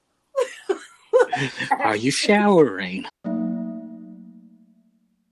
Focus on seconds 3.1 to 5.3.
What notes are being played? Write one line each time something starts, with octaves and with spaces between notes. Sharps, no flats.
F#3 A3 A#3 D#4 E5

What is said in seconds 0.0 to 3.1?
Are you showering?